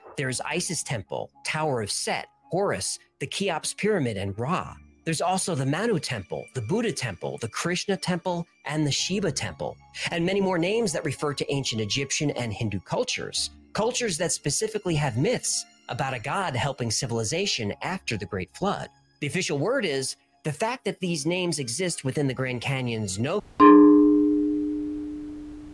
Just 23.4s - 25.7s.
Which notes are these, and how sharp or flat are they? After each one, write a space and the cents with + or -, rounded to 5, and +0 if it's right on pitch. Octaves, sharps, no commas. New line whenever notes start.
D4 +30 G#4 +0 C6 +0